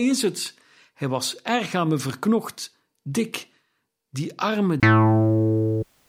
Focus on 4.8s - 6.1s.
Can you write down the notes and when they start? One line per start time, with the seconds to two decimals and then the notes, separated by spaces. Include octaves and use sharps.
4.83 A2